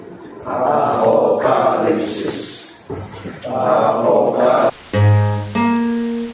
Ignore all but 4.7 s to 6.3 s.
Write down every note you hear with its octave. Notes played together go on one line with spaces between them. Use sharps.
G#2
A#3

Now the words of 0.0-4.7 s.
Από καλή σειρά.